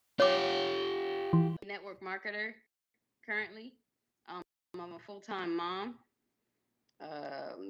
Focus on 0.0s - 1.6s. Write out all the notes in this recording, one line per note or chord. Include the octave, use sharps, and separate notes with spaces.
F4 G4 C#5 D6
E3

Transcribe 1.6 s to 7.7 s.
a network marketer currently. Um, I'm a full time mom. Um,